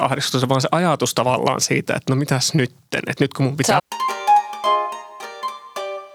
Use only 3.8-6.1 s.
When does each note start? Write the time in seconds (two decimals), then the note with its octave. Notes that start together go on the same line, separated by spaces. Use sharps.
3.92 A#5
4.00 C6
4.08 G4 A#4 D5 D6
4.27 G#5
4.36 A#5
4.53 D6
4.64 F4 G#4 D#5 C6
4.92 A#5
5.20 G4 A#4 D5 D#6
5.43 C6
5.48 D6
5.76 G4 D5 D6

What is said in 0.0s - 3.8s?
ahdistusta, vaan se ajatus tavallaan siitä, että no mitäs nytten, että nyt kun mun pitää